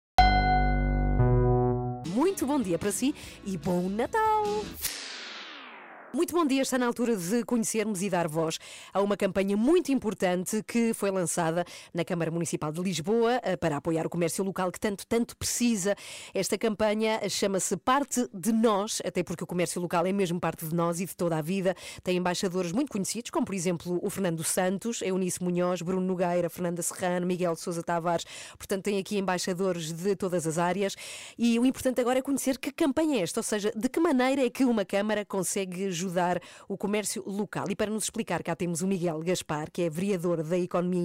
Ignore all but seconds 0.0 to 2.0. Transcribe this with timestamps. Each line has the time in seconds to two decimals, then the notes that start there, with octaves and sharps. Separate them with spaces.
0.18 G1 F#5
1.19 B2